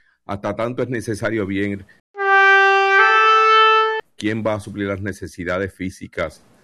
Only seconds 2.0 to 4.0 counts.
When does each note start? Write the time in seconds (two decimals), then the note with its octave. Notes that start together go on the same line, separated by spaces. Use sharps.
2.17 G4
2.99 A4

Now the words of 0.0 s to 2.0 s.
hasta tanto es necesario bien